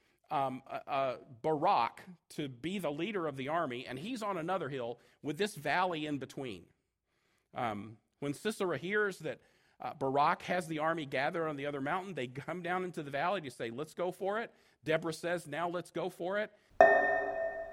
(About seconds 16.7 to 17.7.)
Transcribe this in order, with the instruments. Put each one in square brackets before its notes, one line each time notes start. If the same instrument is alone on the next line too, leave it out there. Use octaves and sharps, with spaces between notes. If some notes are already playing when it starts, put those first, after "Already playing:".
[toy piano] E5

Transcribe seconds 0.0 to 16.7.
um, uh, Barak to be the leader of the army, and he's on another hill with this valley in between. Um, when Sisera hears that uh, Barak has the army gathered on the other mountain, they come down into the valley to say, Let's go for it. Deborah says, Now let's go for it